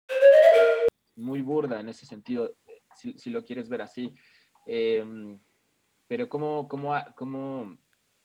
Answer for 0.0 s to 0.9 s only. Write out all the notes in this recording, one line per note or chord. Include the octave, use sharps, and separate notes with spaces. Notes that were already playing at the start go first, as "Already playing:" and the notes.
C5
C#5
D#5
E5
A#4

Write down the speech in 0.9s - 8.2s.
muy burda en ese sentido, si, lo quieres ver así. Em, pero como, como, como,